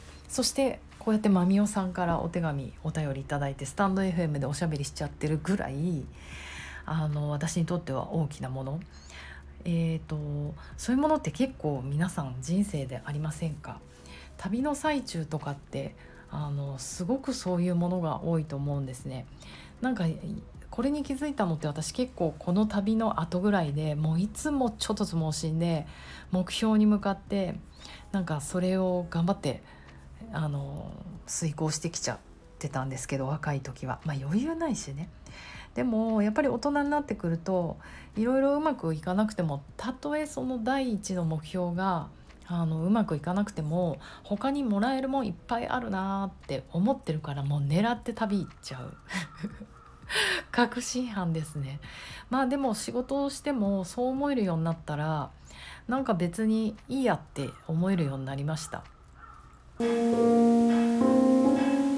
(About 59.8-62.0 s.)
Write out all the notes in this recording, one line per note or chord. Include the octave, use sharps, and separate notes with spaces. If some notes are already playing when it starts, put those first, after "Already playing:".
Already playing: A#3
A#3
C4
C#4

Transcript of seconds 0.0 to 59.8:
そしてこうやってまみおさんからお手紙お便り頂いてスタンド FM でおしゃべりしちゃってるぐらい あの私にとっては大きなものえーと、そういうものって結構皆さん人生でありませんか？旅の最中とかってあのすごくそういうものが多いと思うんですね。なんかこれに気づいたのって私結構この旅の後ぐらいでもういつもちょっとずつ盲信で目標に向かってなんかそれを頑張ってあの遂行してきちゃってたんですけど若い時は。まあ余裕ないしね。でもやっぱり大人になってくるといろいろうまくいかなくてもたとえその第一の目標があのうまくいかなくても他にもらえるもんいっぱいあるなって思ってるからもう狙って旅行っちゃう。確信犯ですね。まあでも仕事をしてもそう思えるようになったらなんか別にいいやって思えるようになりました。